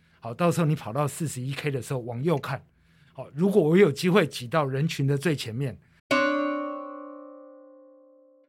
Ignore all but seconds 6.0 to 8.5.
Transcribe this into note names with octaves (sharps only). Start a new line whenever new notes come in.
C4 D4 C#5